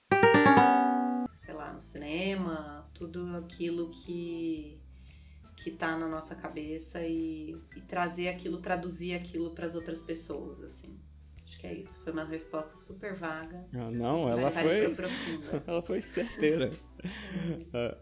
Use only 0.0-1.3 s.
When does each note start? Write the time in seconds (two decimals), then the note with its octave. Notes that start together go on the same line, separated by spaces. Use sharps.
0.11 G4
0.23 A#4
0.34 D4
0.46 C#4
0.57 B3